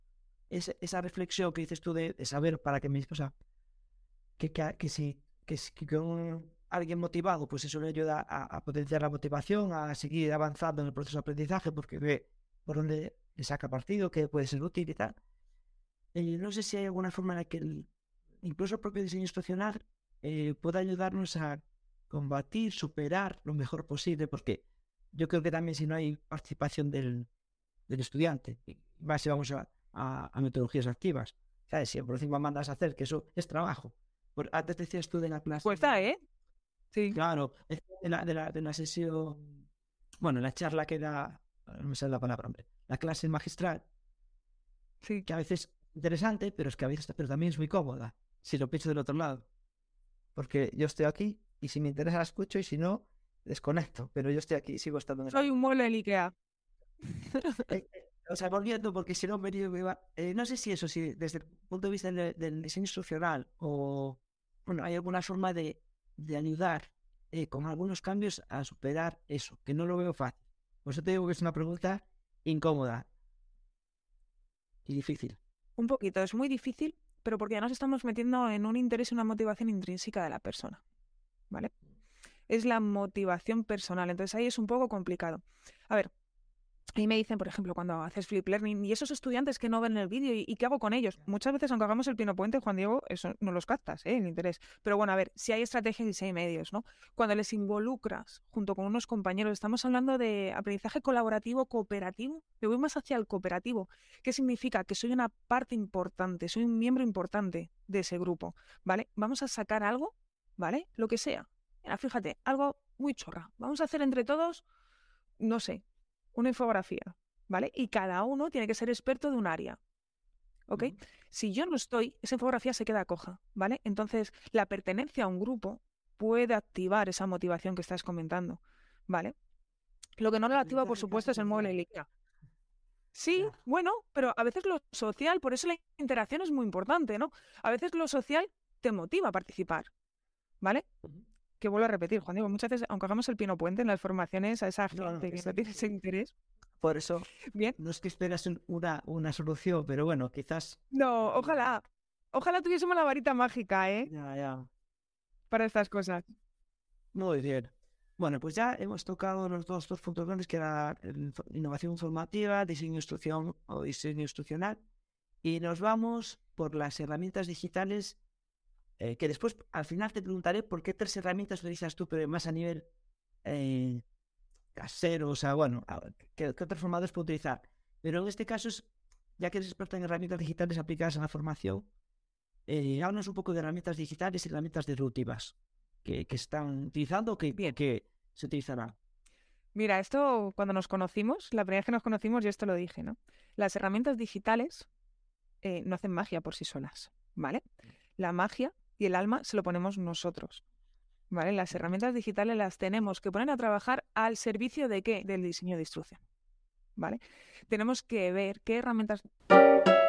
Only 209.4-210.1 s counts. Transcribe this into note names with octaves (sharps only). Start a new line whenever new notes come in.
C#4 G4 A#4 D5
C#5 E5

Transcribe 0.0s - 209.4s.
Es, esa reflexión que dices tú de, saber para qué me... O sea, que, que, que si que, que, alguien motivado, pues eso le ayuda a, potenciar la motivación, a seguir avanzando en el proceso de aprendizaje, porque ve por dónde le saca partido, que puede ser útil y tal. Eh, no sé si hay alguna forma en la que incluso el propio diseño instruccional eh, pueda ayudarnos a, combatir, superar lo mejor posible, porque yo creo que también si no hay participación del, del estudiante, más si vamos a, a, metodologías activas, ¿sabes? Si por encima mandas a hacer, que eso es trabajo. Por, antes decías tú de la clase. Pues está, ¿eh? Sí. Claro, de la, de la, de la sesión, bueno, la charla que da, no me sale la palabra, hombre, la clase magistral, sí. que a veces es interesante, pero es que a veces pero también es muy cómoda, si lo pienso del otro lado. Porque yo estoy aquí y si me interesa la escucho y si no, desconecto, pero yo estoy aquí y sigo estando en. Soy un mueble del Ikea. Eh, eh, o sea, volviendo, porque si no me, iba... Eh, no sé si eso, si desde el punto de vista del, diseño instruccional o bueno, hay alguna forma de, de ayudar con algunos cambios a superar eso, que no lo veo fácil. Por eso te digo que es una pregunta incómoda y difícil. Un poquito, es muy difícil, pero porque ya nos estamos metiendo en un interés y una motivación intrínseca de la persona. ¿Vale? Es la motivación personal. Entonces ahí es un poco complicado. A ver, y me dicen, por ejemplo, cuando haces flip learning, y esos estudiantes que no ven el vídeo, ¿y, qué hago con ellos? Muchas veces, aunque hagamos el pino puente, Juan Diego, eso no los captas, ¿eh? El interés. Pero bueno, a ver, si hay estrategias y si hay medios, ¿no? Cuando les involucras junto con unos compañeros, estamos hablando de aprendizaje colaborativo, cooperativo. Me voy más hacia el cooperativo. ¿Qué significa? Que soy una parte importante, soy un miembro importante de ese grupo, ¿vale? Vamos a sacar algo, ¿vale? Lo que sea. Fíjate, algo muy chorra. Vamos a hacer entre todos, no sé, una infografía, ¿vale? Y cada uno tiene que ser experto de un área. ¿Ok? Si yo no estoy, esa infografía se queda coja, ¿vale? Entonces, la pertenencia a un grupo puede activar esa motivación que estás comentando, ¿vale? Lo que no lo activa, por supuesto, es el mueble IKEA. Sí, bueno, pero a veces lo social, por eso la interacción es muy importante, ¿no? A veces lo social te motiva a participar, ¿vale? Que vuelvo a repetir, Juan Diego, muchas veces, aunque hagamos el pino puente en las formaciones a esa gente que no tiene ese interés. Por eso, Bien. no es que esperas una, una solución, pero bueno, quizás. No, ojalá. Ojalá tuviésemos la varita mágica, ¿eh? Ya, ya. Para estas cosas. Muy bien. Bueno, pues ya hemos tocado los dos, dos puntos grandes, que era innovación formativa, diseño instrucción o diseño instruccional. Y nos vamos por las herramientas digitales eh, que después al final te preguntaré por qué tres herramientas utilizas tú, pero más a nivel eh, casero, o sea, bueno, ¿qué, qué otros formatos puedo utilizar? Pero en este caso, es, ya que eres experta en herramientas digitales aplicadas a la formación, eh, háblanos un poco de herramientas digitales y herramientas disruptivas que, que están utilizando o que, que se utilizarán. Mira, esto cuando nos conocimos, la primera vez que nos conocimos, yo esto lo dije, ¿no? Las herramientas digitales eh, no hacen magia por sí solas, ¿vale? La magia y el alma se lo ponemos nosotros. ¿Vale? Las herramientas digitales las tenemos que poner a trabajar al servicio de qué? Del diseño de instrucción. ¿Vale? Tenemos que ver qué herramientas